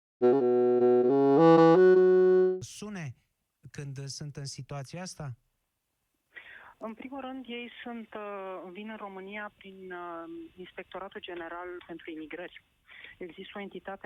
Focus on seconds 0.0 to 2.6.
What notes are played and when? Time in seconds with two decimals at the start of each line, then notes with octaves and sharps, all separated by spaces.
0.22 B2
0.32 C#3
0.40 B2
0.80 B2
1.03 B2
1.09 C#3
1.38 E3
1.57 E3
1.76 F#3
1.95 F#3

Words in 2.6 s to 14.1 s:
sune când sunt în situația asta? În primul rând, ei sunt, uh, vin în România prin uh, Inspectoratul General pentru Imigrări. Există o entitate